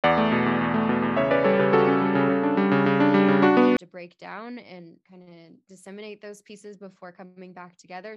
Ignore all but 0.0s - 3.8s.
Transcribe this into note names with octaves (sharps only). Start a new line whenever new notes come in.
E2 D5 F#5
A3
B2
E2
E2
A3
B2
E2
C#3 C#5 E5
C#4 B4 D5
G3 A4 C#5
C#3 G4 B4
C#3 F#4 A4
C#4
G3
C#3
C#3
D4
G3
C#3
C#3
D4
G3
C#3
D4 F#4
B3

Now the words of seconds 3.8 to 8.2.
to break down and kind of disseminate those pieces before coming back together.